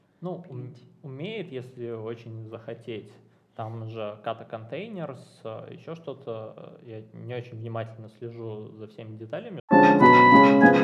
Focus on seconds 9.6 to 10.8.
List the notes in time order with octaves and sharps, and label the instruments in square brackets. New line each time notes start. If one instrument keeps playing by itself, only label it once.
[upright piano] D3 F3 G#3 C#4 [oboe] A5
[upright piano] B2 F#3 B3 [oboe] B5
[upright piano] C#3 G#3 C#4
[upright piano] C#3 F3 G#3 B3 [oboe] G#5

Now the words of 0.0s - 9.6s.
Ну, ум- пилить. умеет, если очень захотеть. Там же ката контейнер, еще что-то. Я не очень внимательно слежу за всеми деталями,